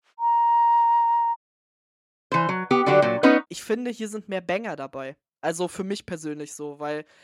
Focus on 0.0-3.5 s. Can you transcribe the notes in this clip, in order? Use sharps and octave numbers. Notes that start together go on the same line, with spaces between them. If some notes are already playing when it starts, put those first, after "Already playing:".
A#5
E3 C5
F#3
B3 G4
D3 F#3 G3 F#4 G4
A#2 F#3
B3 C#4 D#4 B4